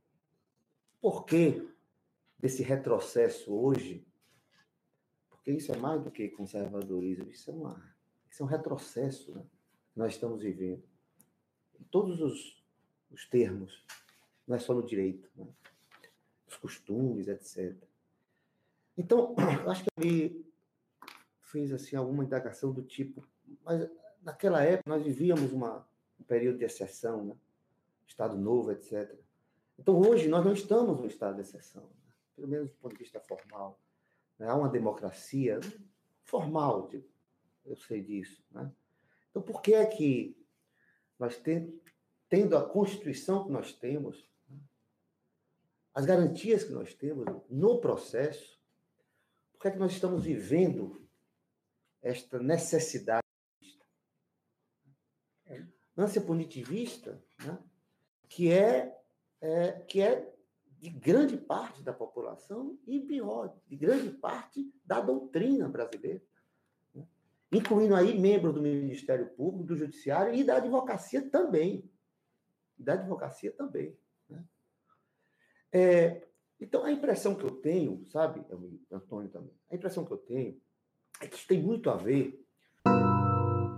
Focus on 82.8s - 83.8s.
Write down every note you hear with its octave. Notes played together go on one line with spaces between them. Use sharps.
G2 B2 F4 A#4 B4 E6